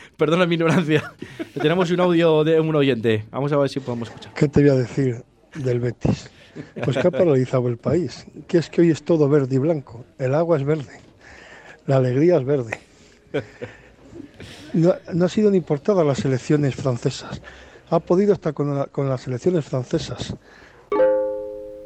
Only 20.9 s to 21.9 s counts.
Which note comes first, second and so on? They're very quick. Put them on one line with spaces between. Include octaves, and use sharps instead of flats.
G#4 D#4 C5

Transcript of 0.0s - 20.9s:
perdona mi ignorancia. Tenemos un audio de un oyente. Vamos a ver si podemos escuchar. ¿Qué te voy a decir del Betis? Pues que ha paralizado el país. Que es que hoy es todo verde y blanco. El agua es verde. La alegría es verde. No, no ha sido ni por todas las elecciones francesas. Ha podido hasta con, la- con las elecciones francesas.